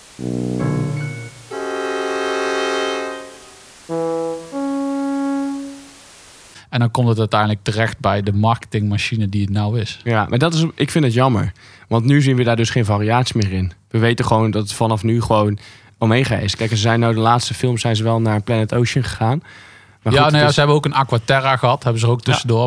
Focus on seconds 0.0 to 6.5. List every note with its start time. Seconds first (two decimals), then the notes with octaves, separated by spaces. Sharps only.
0.19 B1
0.59 A#2 D3 C#5
0.96 F#6 C#7
1.51 C#4 F#4 G4 A4 C5 D#5
3.90 E3
4.53 C#4